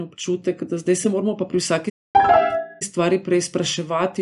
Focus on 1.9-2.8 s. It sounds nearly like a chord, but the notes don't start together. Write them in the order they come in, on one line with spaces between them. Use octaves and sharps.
G5 G#6 E6 F5 E5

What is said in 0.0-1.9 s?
občutek, da zdaj se moramo pa pri vsaki